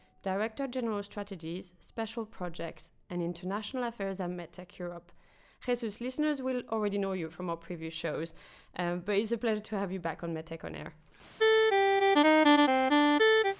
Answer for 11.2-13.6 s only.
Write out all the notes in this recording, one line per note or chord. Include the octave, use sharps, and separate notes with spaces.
A4
G4
G4
D4
D#4
D4
D4
C4
D4
A4
G4